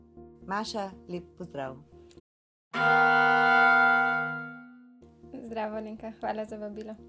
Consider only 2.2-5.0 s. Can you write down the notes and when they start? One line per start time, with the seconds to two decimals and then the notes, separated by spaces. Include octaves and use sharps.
2.74 D#3 B3 F5